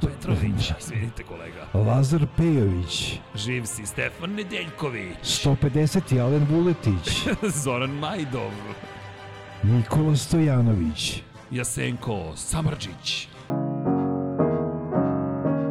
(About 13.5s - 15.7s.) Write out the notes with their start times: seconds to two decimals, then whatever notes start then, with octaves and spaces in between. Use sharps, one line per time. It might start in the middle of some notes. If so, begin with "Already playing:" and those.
Already playing: C#3 E3 G#3
13.85 F#2 C#3 F#3 A#3
14.38 E2 D#3 A#3 E4 G#4
14.92 F#2 C#3 G#3 D#4 F#4
15.45 D#3 A#3 C#4